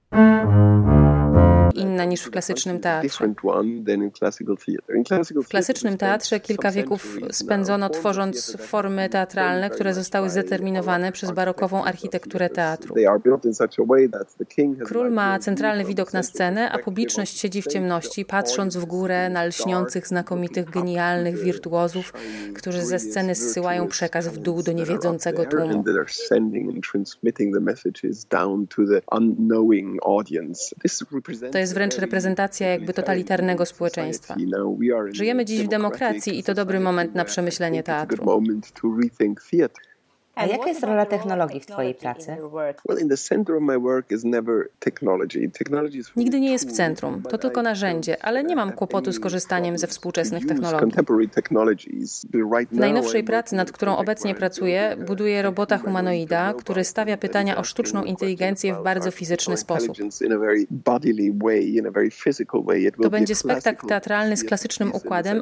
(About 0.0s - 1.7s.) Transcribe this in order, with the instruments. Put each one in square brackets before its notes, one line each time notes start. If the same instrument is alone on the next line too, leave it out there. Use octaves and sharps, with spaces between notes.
[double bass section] A3
G#2
D2
F2